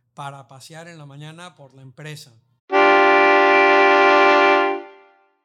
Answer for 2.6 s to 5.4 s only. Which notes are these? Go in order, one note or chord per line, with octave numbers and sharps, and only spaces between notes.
D4 F4 G4